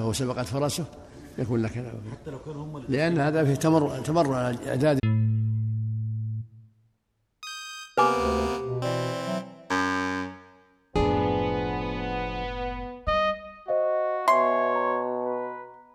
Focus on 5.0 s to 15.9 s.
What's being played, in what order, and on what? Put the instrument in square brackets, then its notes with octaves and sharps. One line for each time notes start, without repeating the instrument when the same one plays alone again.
[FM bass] A2
[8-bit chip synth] D#6 G6
[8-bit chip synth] C3 A#3 B3 [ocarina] G4 [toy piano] B4 G#5 D6
[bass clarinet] D2
B2
[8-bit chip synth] E3 C4 [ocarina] D5
[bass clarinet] F#3 [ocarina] E5
[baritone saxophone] F#2
[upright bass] F#1 A2 [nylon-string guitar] F3 D4 G#4 [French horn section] B3
[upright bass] G3 [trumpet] D#5
[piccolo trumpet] F#4 [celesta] C5 D#5 F5
[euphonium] B2 [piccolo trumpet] C#5 [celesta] E5 G#5 [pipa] C6
[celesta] A#5
[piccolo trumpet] B4